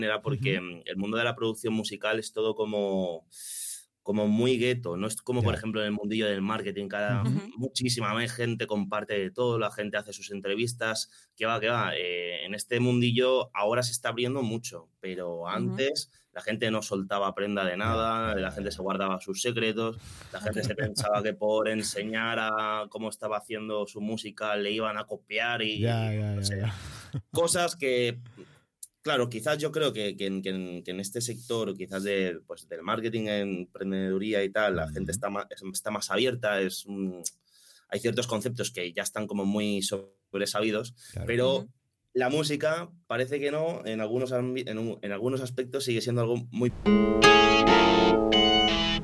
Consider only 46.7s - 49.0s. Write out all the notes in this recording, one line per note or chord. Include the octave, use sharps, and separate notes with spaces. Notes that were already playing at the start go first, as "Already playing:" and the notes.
A2 G#3
C#4 G#4
F#2 F4 A4 A#4
G#3 F#5
E3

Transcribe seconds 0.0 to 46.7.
era porque uh -huh. el mundo de la producción musical es todo como como muy gueto, no es como yeah. por ejemplo en el mundillo del marketing, cada uh -huh. muchísima más gente comparte de todo, la gente hace sus entrevistas, que va, que va, eh, en este mundillo ahora se está abriendo mucho, pero antes uh -huh. la gente no soltaba prenda de nada, la gente se guardaba sus secretos, la gente se pensaba que por enseñar a cómo estaba haciendo su música le iban a copiar y, yeah, yeah, no sé, cosas que Claro, quizás yo creo que, que, en, que, en, que en, este sector, quizás de, pues, del marketing, emprendeduría y tal, la uh -huh. gente está más, está más abierta, es un, hay ciertos conceptos que ya están como muy sobresabidos, claro. pero la música parece que no, en algunos, en, en algunos aspectos sigue siendo algo muy